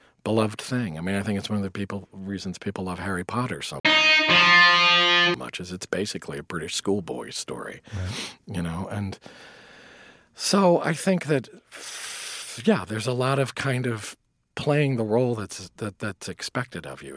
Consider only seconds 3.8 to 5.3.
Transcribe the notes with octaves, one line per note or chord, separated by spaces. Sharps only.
D#4
F3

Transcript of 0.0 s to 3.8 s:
beloved thing. I mean, I think it's one of the people reasons people love Harry Potter so